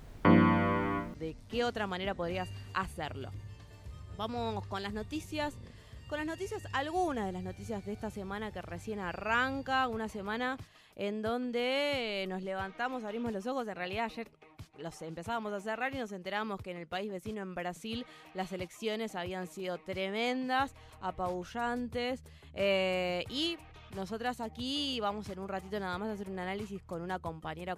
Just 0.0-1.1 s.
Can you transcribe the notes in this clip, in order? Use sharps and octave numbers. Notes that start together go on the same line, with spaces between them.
G2 F3 A#3 E4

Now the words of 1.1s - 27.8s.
¿De qué otra manera podrías hacerlo? Vamos con las noticias con las noticias, algunas de las noticias de esta semana que recién arranca, una semana en donde nos levantamos, abrimos los ojos, en realidad ayer los empezábamos a cerrar y nos enteramos que en el país vecino, en Brasil, las elecciones habían sido tremendas, apabullantes eh, y nosotras aquí vamos en un ratito nada más a hacer un análisis con una compañera